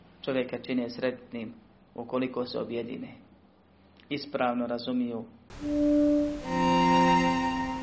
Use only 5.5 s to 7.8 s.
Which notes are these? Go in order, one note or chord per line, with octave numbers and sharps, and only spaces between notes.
D4
F3 C4 A#5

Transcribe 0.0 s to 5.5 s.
čovjeka čine sretnim ukoliko se objedine. Ispravno razumiju